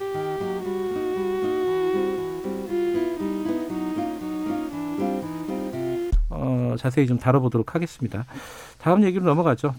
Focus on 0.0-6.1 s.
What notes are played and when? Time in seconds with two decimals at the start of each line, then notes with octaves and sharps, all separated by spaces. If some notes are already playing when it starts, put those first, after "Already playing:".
Already playing: G4
0.14 D#3
0.40 F#3 A#3 D#4
0.65 G3 F#4
0.90 A#3
0.95 D#4
1.16 G3
1.42 A#3 D#4
1.67 E3
1.93 G3 C4
2.18 E3
2.44 G3 C4
2.68 G3 F4
2.94 B3 E4
3.20 G3 D#4
3.45 B3 E4
3.70 F#3 D#4
3.96 A#3 C#4 F4
4.21 F#3 D#4
4.46 A#3 C#4 F4
4.72 E3 D4
4.98 G3 C4 F4
5.22 E3 D#4
5.48 G3 C4 F4
5.73 C3 F4